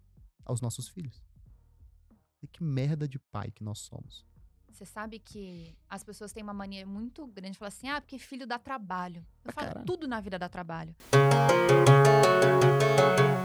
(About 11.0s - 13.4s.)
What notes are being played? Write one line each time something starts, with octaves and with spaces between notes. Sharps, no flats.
C#3
A#3
F3
C#3
C#3
A3
F#3
C#3
C#3
A3
F#3
C#3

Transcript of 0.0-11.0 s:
aos nossos filhos. E que merda de pai que nós somos. Você sabe que as pessoas têm uma mania muito grande de falar assim: ah, porque filho dá trabalho. Eu Pra falo, caralho. tudo na vida dá trabalho.